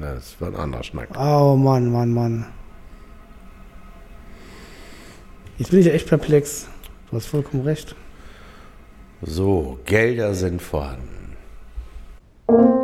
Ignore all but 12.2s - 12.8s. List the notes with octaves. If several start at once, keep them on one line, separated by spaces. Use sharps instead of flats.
A#3
C4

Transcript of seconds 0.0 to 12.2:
Na, das war ein anderer Schnack. oh Mann, Mann, Mann. Jetzt bin ich echt perplex. Du hast vollkommen recht. So, Gelder sind vorhanden.